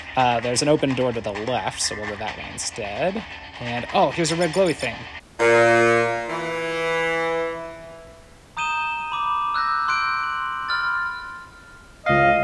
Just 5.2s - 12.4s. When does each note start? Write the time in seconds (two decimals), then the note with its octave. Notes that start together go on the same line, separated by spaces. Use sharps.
5.40 A#2
6.29 E3
8.57 A#5 D#6 G6 D#7 E7 G7
9.12 B5 D6
9.54 E6 F#6 G6 A#6
9.88 C6 F#6 G6 D7
10.23 F#7
10.69 B5 C6 F6 A6
12.06 C#2 D#5 F5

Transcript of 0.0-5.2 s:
Uh, there's an open door to the left, so we'll go that way instead. And oh, here's a red glowy thing.